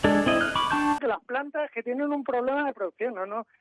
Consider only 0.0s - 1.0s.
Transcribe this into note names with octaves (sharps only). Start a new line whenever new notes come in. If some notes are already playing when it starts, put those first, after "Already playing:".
G#3 D4 A4
C4 E4 D#5
F6 F#6
B5 C#6 D6
D4 G5 A5 C#6 G6